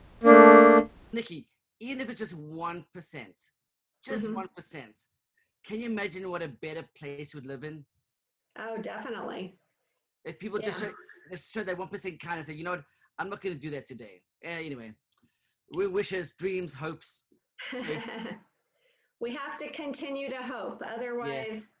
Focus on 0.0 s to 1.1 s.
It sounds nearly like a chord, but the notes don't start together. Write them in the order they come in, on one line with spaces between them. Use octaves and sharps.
A#3 D4 A3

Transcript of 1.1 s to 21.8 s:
Nikki, even if it's just one percent, just Mhm. one can you imagine what a better place we'd live in? Oh, definitely. If people just Yeah. show, just show that one percent kindness, say, you know what, I'm not going to do that today. Eh, anyway, we wishes, dreams, hopes. we have to continue to hope, otherwise